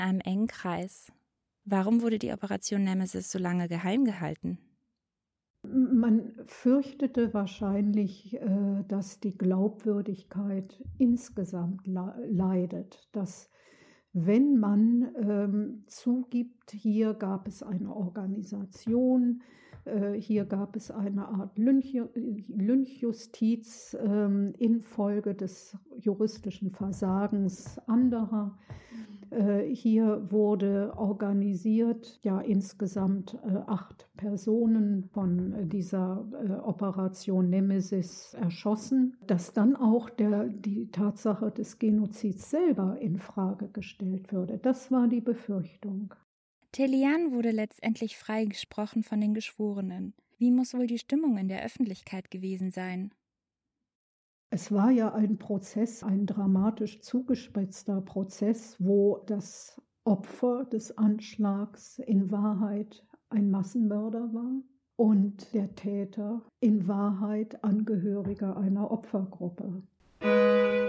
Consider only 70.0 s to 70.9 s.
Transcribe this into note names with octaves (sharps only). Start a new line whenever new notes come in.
G#3 B4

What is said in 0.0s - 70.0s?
einem engen Kreis. Warum wurde die Operation Nemesis so lange geheim gehalten? Man fürchtete wahrscheinlich, äh, dass die Glaubwürdigkeit insgesamt leidet, dass wenn man ähm, zugibt, hier gab es eine Organisation, äh, hier gab es eine Art Lynch, Lynchjustiz ähm, infolge des juristischen Versagens anderer. Äh, hier wurde organisiert, ja insgesamt äh, acht Personen von dieser Operation Nemesis erschossen, dass dann auch der, die Tatsache des Genozids selber in Frage gestellt würde. Das war die Befürchtung. Telian wurde letztendlich freigesprochen von den Geschworenen. Wie muss wohl die Stimmung in der Öffentlichkeit gewesen sein? Es war ja ein Prozess, ein dramatisch zugespitzter Prozess, wo das Opfer des Anschlags in Wahrheit ein Massenmörder war und der Täter in Wahrheit Angehöriger einer Opfergruppe.